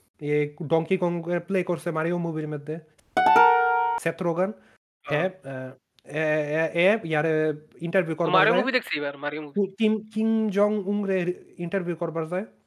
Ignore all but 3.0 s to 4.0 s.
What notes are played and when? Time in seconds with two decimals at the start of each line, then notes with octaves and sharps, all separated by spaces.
3.17 F#5
3.26 A5
3.36 A#4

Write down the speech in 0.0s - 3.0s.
এই ডঙ্কি কং প্লে করছে মারিও মুভির মধ্যে